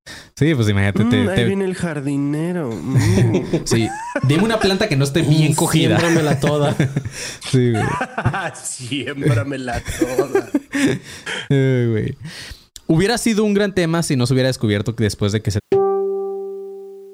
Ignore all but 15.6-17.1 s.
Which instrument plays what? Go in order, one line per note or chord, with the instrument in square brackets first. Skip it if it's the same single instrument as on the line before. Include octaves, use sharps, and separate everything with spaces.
[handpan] G4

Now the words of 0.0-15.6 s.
Sí, pues imagínate. te- Mm, ahí te- viene el jardinero. Mm. Sí. Dime una planta que no esté bien cogida. Siémbramela toda. Sí, güey. Siémbramela toda. Ay, güey. Hubiera sido un gran tema si no se hubiera descubierto que después de que se